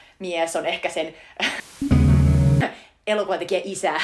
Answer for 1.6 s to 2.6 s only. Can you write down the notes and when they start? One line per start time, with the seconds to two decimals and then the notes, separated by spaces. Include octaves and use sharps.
1.81 C#4
1.91 D#2 C#3 G#3 B3
2.08 F#3 A3
2.26 D#3 F#3
2.46 C#3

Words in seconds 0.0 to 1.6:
mies on ehkä sen